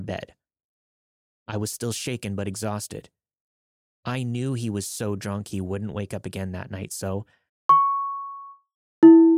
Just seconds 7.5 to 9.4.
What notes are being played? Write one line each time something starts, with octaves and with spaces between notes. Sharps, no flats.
C#6
E4